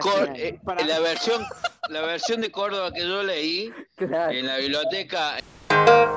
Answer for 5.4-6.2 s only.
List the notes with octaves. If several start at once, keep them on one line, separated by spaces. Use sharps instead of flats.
G#2 D#3 G#3
A#3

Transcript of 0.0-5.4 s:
a Cor- 100 años. eh, Para- la versión la versión de Córdoba que yo leí Claro. en la biblioteca